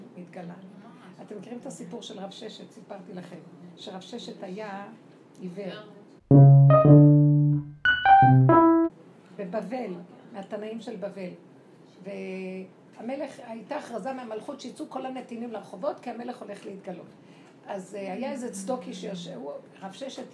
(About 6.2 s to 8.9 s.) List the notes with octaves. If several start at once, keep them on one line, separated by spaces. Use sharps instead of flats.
C#3
D#5
D3
F#6
G5
C3
E4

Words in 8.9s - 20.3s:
בבבל, מהתנאים של בבל. המלך, הייתה הכרזה מהמלכות שיצאו כל הנתינים לרחובות, כי המלך הולך להתגלות. אז אה, היה איזה צדוקי שיושב, רב ששת